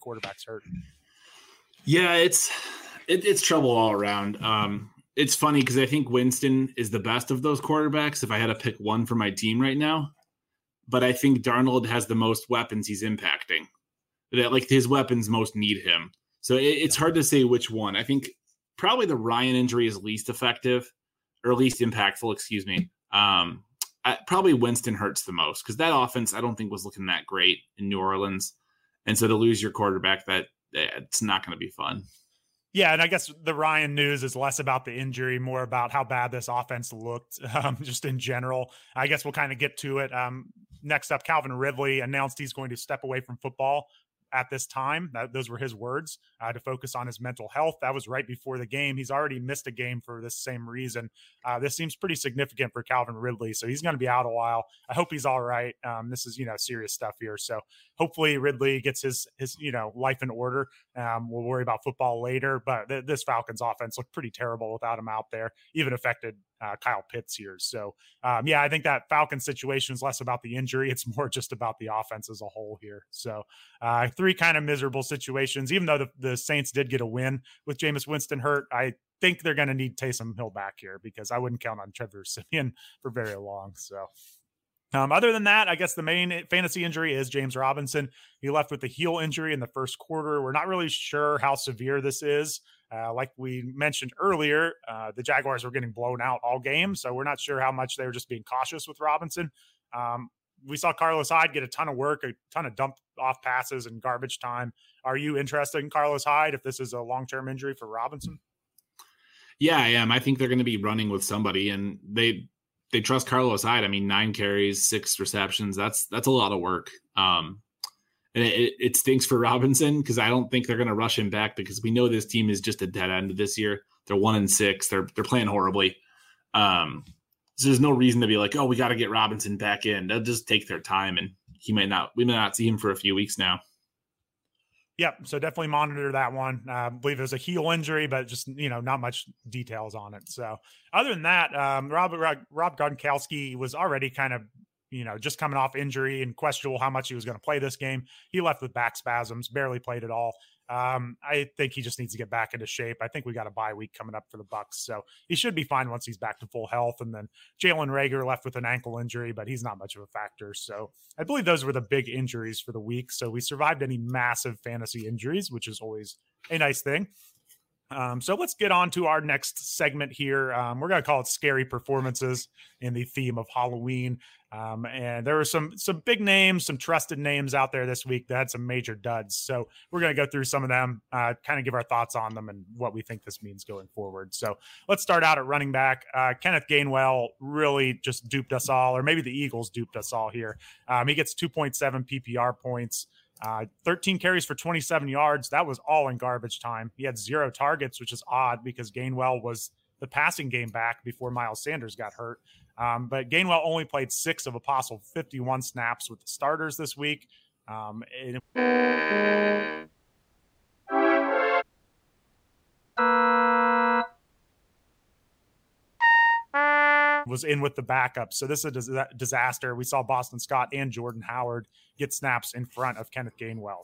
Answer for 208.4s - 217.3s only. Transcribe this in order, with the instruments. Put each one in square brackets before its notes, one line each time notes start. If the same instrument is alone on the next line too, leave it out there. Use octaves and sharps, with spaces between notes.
[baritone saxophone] D#2 [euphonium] B3
[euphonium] G#3
[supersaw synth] C#4 E4 G4 C#5 E5 G5
A4 C5 C#5 F5
[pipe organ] A#3 B4 E6
[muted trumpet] A#5
D4